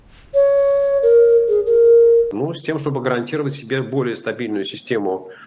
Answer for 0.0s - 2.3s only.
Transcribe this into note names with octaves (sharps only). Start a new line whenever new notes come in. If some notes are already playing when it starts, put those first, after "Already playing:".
C#5
A#4
G#4
A#4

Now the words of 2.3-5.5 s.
ну, с тем, чтобы гарантировать себе более стабильную систему